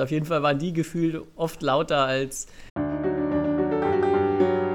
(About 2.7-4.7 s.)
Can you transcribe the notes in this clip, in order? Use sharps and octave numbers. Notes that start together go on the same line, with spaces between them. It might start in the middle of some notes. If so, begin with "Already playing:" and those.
D2 D4
D#4
F#3 F#4
D4
D#2 D4
D4
F#3 F#4
A4
G2 G4
F#4
G4
G2
F#3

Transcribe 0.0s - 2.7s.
Auf jeden Fall waren die gefühlt oft lauter als